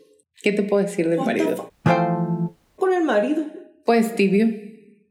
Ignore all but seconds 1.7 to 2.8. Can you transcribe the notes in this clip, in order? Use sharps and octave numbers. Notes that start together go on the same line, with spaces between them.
E3 F3 A3 C5 F5 G5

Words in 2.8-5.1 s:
con el marido? Pues tibio.